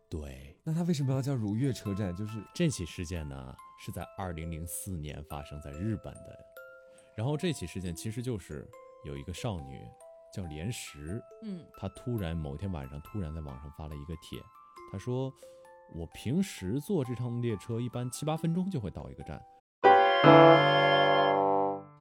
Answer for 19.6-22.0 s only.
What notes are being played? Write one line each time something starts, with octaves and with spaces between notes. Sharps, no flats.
F4 G4 B4 C#5 C6
D3 E3
G2